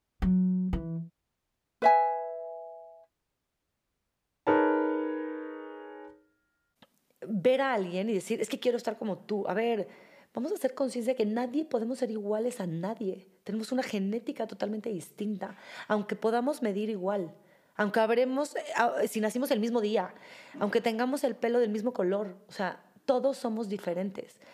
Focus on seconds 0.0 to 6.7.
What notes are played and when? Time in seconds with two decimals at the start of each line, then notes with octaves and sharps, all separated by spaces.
0.22 F#3
0.73 E3
1.82 B4 E5 G#5
4.47 D#4 G#4 A#4 B4 C#5 A5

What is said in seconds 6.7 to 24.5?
ver a alguien y decir, es que quiero estar como tú. A ver, vamos a hacer conciencia de que nadie podemos ser iguales a nadie. Tenemos una genética totalmente distinta, aunque podamos medir igual, aunque habremos, eh, si nacimos el mismo día, aunque tengamos el pelo del mismo color, o sea, todos somos diferentes.